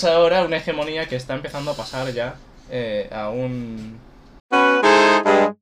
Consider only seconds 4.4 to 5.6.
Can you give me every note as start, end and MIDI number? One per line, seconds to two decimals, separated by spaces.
4.53 4.79 59
4.53 4.79 61
4.53 4.79 66
4.53 4.79 71
4.83 5.18 56
4.83 5.18 63
4.83 5.18 64
4.83 5.18 68
4.83 5.18 69
4.83 5.18 72
5.26 5.46 43
5.26 5.46 56